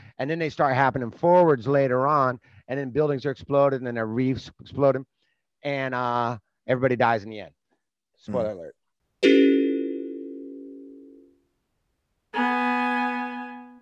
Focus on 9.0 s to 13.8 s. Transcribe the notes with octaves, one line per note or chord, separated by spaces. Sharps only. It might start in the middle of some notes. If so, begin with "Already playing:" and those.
C#4 E4 F4 G4 A4 B4
B3 G#5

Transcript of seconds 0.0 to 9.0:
and then they start happening forwards later on, and then buildings are exploded, and then their reefs exploding, and uh, everybody dies in the end. Spoiler Hmm. alert.